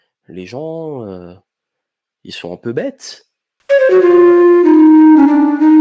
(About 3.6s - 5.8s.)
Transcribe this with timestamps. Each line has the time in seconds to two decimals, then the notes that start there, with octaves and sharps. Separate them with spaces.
3.70 C#5
3.80 C5
3.90 F#4
4.02 F4
4.64 D#4
5.17 C#4
5.28 D4
5.60 D#4